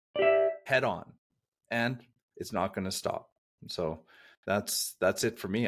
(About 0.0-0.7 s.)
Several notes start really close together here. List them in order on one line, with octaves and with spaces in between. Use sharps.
D5 G4 E5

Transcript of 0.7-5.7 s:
head on. And it's not going to stop. So that's that's it for me.